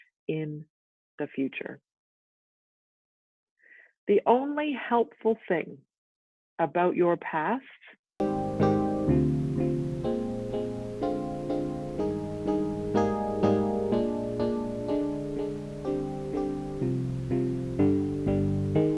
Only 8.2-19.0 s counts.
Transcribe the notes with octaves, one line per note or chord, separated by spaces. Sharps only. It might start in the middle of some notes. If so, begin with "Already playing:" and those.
Already playing: G#2 D#3 G3 C4 G4
G#2 D#3 G3 C4 G4
D2 C3 F3
D2 C3 F3
A#2 G#3 C4
A#2 G#3 C4
D3 G#3 C4 F4
D3 G#3 C4 F4
G2 D#3 G#3 D#4 G#4
G2 D#3 G#3 D#4 G#4
G#2 G3 A#3 D#4 G#4
G#2 G3 A#3 D#4 G#4
A#2 G#3 D4
A#2 G#3 D4
D3 G#3 D4
D3 G#3 D4
D3 G3 C4 G4
D3 G3 C4 G4
C2 C3 F3
C2 C3 F3
G1 G2 D3 G3
G1 G2 D3 G3
D#3 G#3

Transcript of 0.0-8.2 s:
in the future? The only helpful thing about your past